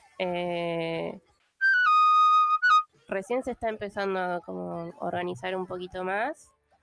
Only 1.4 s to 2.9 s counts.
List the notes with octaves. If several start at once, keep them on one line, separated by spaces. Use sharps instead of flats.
G6
F#6
D#6
F#6
D#6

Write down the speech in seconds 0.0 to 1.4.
eh,